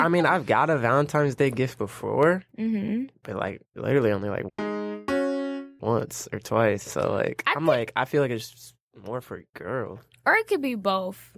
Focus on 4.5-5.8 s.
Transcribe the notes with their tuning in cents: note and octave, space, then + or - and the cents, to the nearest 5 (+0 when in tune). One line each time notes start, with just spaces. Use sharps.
G#3 +0 D#4 +0 G#4 +0
C#4 -10 F#4 -20